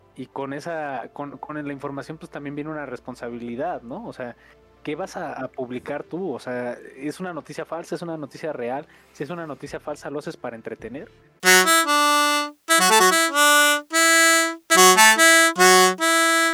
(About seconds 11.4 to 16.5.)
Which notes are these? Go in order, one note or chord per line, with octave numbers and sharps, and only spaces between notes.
F#3 F#4
E4
D4
E4
F#3 F#4
A3 A4
F#3 F#4
E4
D4
E4
E4
F#3 F#4
A3 A4
E4
F#3 F#4
E4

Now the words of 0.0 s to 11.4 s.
Y con esa, con, la información, pues también viene una responsabilidad, ¿no? O sea, ¿qué vas a, a publicar tú? O sea, ¿es una noticia falsa? ¿Es una noticia real? Si es una noticia falsa, ¿lo haces para entretener?